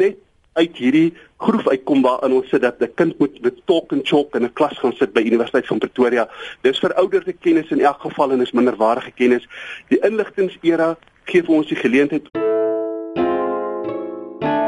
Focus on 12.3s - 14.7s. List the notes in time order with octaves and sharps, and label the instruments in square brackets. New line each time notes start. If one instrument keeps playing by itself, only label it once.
[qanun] E4 [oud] A4
[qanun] G#3 C4 F4
[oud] E4 C#5
[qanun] A3 D4 G#5